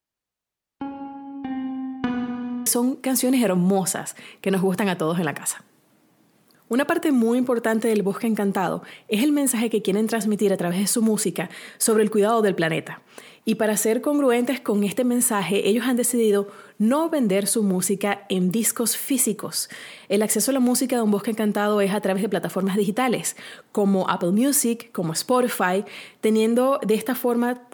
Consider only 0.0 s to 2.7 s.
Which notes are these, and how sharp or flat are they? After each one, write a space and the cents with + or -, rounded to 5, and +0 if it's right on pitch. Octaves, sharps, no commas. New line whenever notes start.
C#4 -5
C4 +5
B3 -15